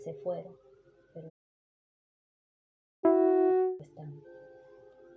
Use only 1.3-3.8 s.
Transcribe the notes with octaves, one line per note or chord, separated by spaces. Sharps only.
E4 F#4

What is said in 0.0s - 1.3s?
se fueron, pero